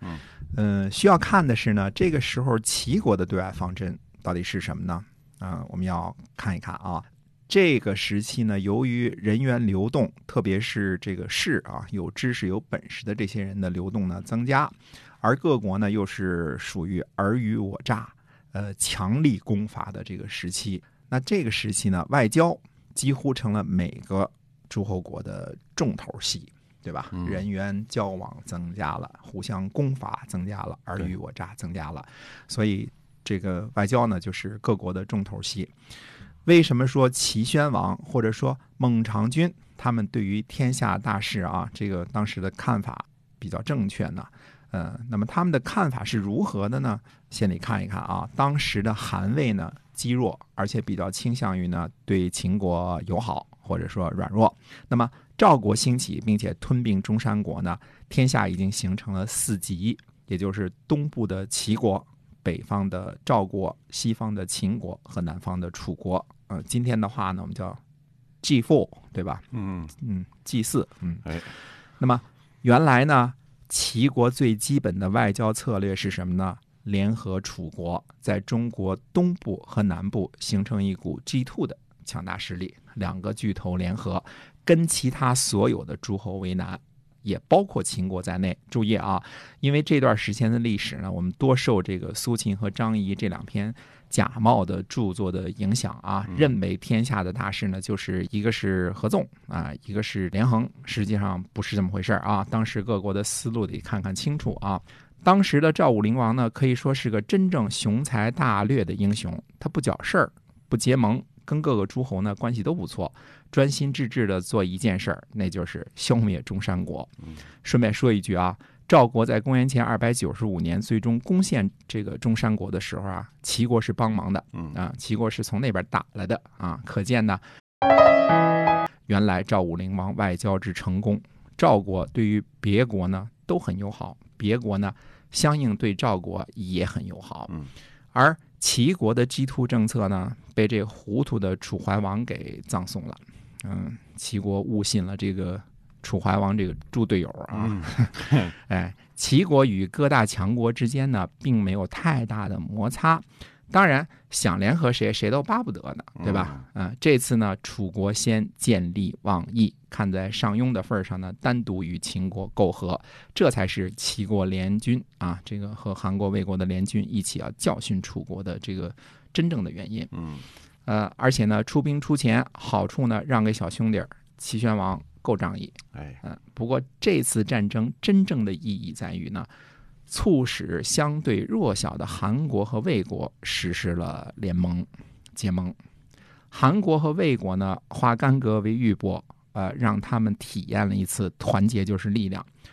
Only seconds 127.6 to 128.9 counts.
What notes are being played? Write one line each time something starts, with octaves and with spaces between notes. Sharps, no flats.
C#4 G5
E5
D#5
E5
E3
G#5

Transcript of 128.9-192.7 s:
原来赵武灵王外交之成功，赵国对于别国呢都很友好，别国呢相应对赵国也很友好，而。齐国的基突政策呢，被这糊涂的楚怀王给葬送了。嗯，齐国误信了这个楚怀王这个猪队友啊。哎，齐国与各大强国之间呢，并没有太大的摩擦。当然，想联合谁，谁都巴不得呢，对吧？啊，这次呢，楚国先建立望义，看在上庸的份上呢，单独与秦国媾和，这才是齐国联军啊，这个和韩国、魏国的联军一起要教训楚国的这个真正的原因。嗯，呃，而且呢，出兵出钱，好处呢让给小兄弟儿，齐宣王够仗义。哎，嗯，不过这次战争真正的意义在于呢。促使相对弱小的韩国和魏国实施了联盟结盟。韩国和魏国呢，化干戈为玉帛，呃，让他们体验了一次团结就是力量。